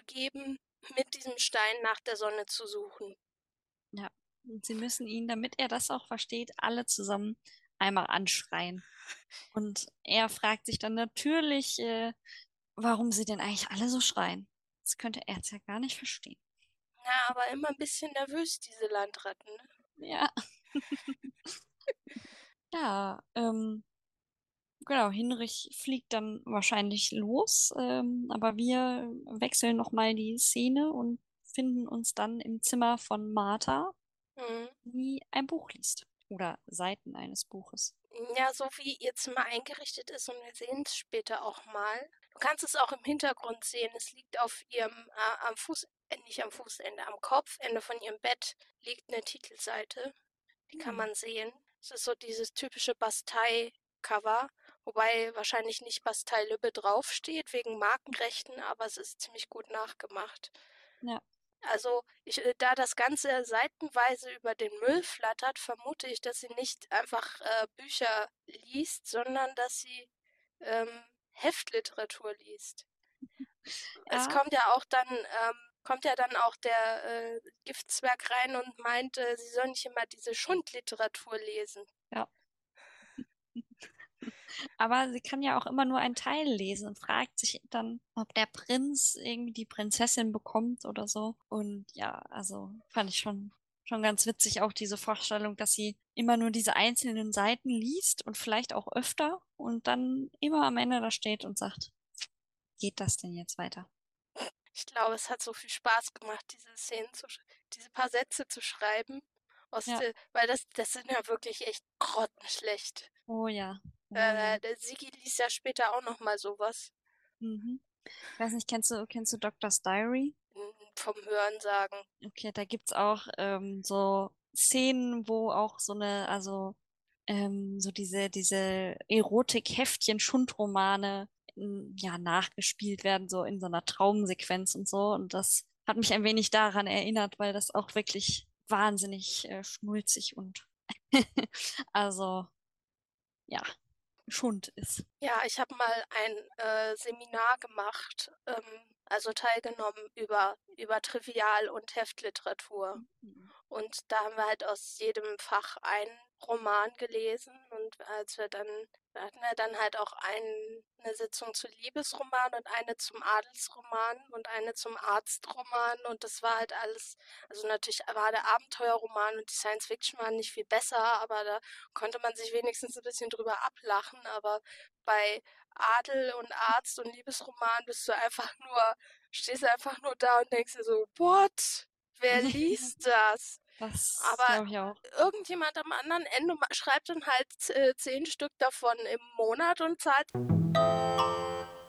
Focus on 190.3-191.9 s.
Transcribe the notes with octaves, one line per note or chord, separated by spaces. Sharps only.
B2
G#2 E3
F2 C4 E5 D#6 G6
A#5 C6 D6